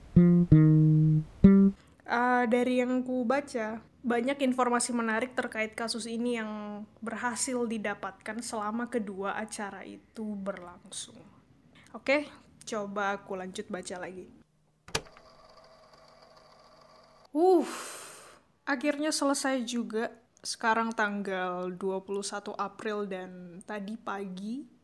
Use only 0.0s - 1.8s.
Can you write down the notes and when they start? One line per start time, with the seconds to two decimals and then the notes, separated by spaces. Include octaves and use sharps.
0.16 F3
0.52 D#3
1.44 G3